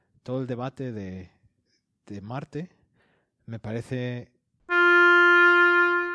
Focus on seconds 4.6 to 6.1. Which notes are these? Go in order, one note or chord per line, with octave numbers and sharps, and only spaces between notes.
F4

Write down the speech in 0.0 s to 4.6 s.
todo el debate de, de Marte me parece,